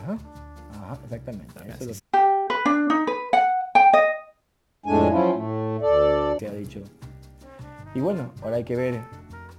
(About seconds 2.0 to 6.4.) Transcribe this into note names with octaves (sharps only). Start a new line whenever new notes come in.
G4
B4
D4
D#4
B4
F#5
G5
D#5
F2 A2 G#3 A3 D4 G#5
F3 F#3 C#4 E4 F4
A2 A3
D2 A4 D5